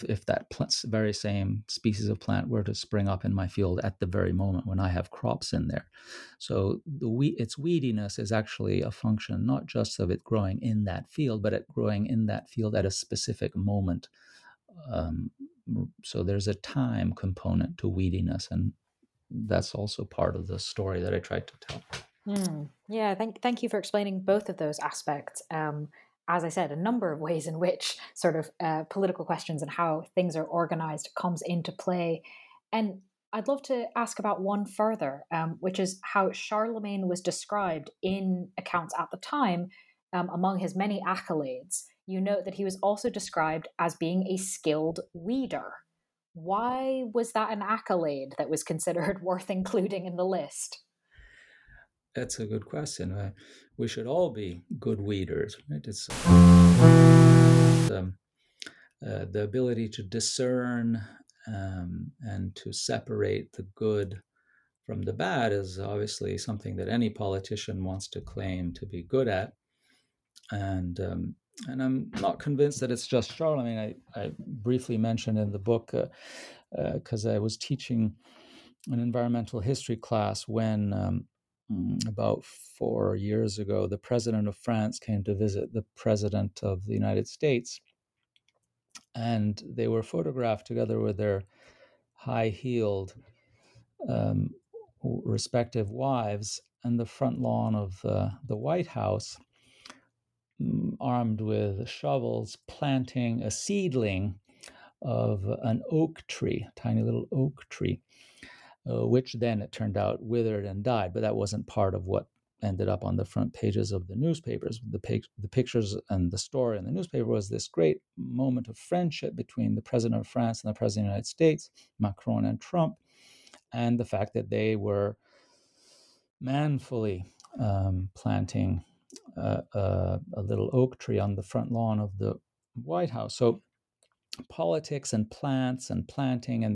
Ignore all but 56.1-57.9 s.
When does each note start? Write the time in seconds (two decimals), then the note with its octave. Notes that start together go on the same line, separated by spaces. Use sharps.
56.25 F2
56.77 B2 E3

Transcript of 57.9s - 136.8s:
um, uh, the ability to discern um, and to separate the good from the bad is obviously something that any politician wants to claim to be good at. And um, and I'm not convinced that it's just Charlemagne. I, mean I briefly mentioned in the book because uh, uh I was teaching an environmental history class when um, about four years ago, the president of France came to visit the president of the United States. And they were photographed together with their high heeled um, respective wives on the front lawn of uh, the White House, mm, armed with shovels, planting a seedling of an oak tree, tiny little oak tree uh, which then it turned out withered and died. But that wasn't part of what ended up on the front pages of the newspapers. The, the pictures and the story in the newspaper was this great moment of friendship between the president of France and the president of the United States, Macron and Trump, and the fact that they were manfully um, planting uh, uh, a little oak tree on the front lawn of the White House. So politics and plants and planting and